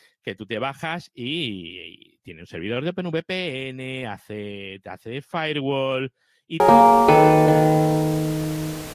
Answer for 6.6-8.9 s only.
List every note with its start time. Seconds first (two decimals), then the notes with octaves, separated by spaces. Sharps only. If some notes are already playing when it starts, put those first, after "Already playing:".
Already playing: F#3 G#4 A#4
6.68 A#3
7.08 D#3 A4 B4
7.48 D#3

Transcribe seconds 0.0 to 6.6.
que tú te bajas y, tiene un servidor de OpenVPN, hace, hace firewall y